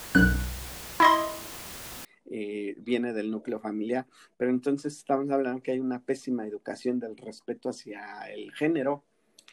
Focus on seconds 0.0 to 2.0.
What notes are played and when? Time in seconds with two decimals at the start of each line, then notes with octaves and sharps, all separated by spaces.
0.15 B1 F#2 F#6
1.00 E4 D#5 C6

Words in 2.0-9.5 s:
eh, viene del núcleo familiar, pero entonces estamos hablando que hay una pésima educación del respeto hacia el género.